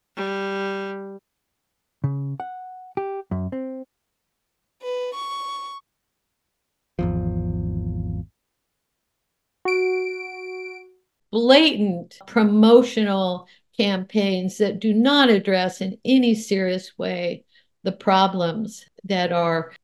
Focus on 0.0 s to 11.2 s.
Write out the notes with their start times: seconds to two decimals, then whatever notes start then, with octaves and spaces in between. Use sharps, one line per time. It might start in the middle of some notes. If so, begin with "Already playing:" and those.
0.16 G3
2.04 C#3
2.40 F#5
2.97 G4
3.31 F#2
3.52 C4
4.82 B4
5.15 C#6
6.99 G#1 E2 F3
9.65 F#4 D7